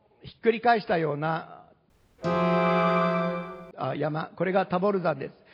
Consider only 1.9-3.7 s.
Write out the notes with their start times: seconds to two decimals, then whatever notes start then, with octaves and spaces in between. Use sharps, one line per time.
2.24 F3 F#3 G#4 C5 E5 D6